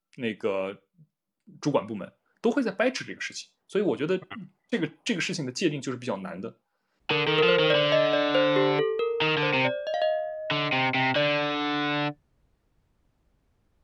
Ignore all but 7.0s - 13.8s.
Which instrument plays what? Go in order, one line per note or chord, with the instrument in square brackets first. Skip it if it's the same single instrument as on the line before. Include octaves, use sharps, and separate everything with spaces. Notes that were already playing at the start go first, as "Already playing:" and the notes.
[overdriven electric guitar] D3 [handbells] A#4
[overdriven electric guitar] D#3 [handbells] A4
[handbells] A#4
[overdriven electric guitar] F3
[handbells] C5
[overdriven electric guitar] D#3
[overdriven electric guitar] D3 [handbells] D5
[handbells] D#5
D5
C5
G4
A4
A#4
[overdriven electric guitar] D#3 [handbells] A#4
[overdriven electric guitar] D3
[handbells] C5
[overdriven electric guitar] C3
[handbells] D5
D#5
F5
D#5
[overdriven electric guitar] D3
C3
C3
[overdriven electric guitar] D3 [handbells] D5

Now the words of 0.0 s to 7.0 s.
那个主管部门，都会在掰扯这个事情。所以我觉得这个这个事情的界定就是比较难的。